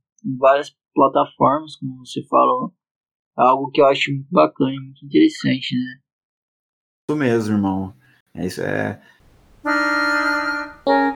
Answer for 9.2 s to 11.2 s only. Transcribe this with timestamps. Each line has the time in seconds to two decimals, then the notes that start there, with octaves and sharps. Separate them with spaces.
9.65 D4 D#4 F6
10.87 C#4 G#4 A#4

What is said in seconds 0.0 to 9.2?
em várias plataformas, como você falou. Algo que eu acho muito bacana e muito interessante, né? Isso mesmo, irmão. É isso é